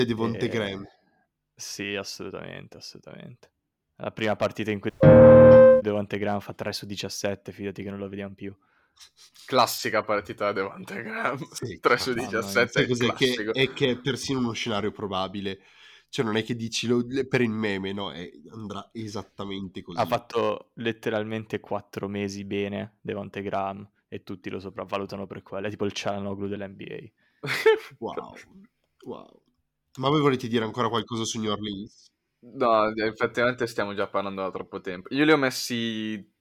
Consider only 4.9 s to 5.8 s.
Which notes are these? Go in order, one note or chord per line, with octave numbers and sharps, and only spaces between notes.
D#1 D#3 C5